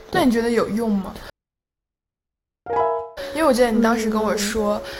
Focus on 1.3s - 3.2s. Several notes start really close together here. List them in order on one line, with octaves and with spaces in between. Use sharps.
F5 A#4 G#5 B5 E5